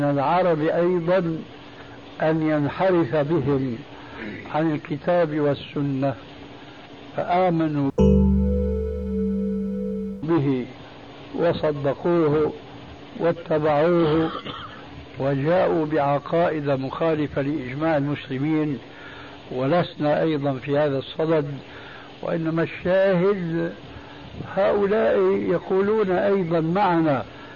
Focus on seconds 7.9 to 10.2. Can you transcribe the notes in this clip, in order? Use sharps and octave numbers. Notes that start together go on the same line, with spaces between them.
D2 G3 A4 B4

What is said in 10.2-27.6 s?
به وصدقوه واتبعوه وجاءوا بعقائد مخالفة لإجماع المسلمين ولسنا أيضا في هذا الصدد وإنما الشاهد هؤلاء يقولون أيضا معنا